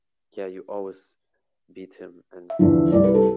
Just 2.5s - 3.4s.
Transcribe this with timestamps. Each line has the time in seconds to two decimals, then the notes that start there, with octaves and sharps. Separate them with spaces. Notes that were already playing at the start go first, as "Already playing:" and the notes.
Already playing: E5
2.59 E2 D3 F3
2.92 C2 C3 G3 D5
3.04 B4
3.14 A4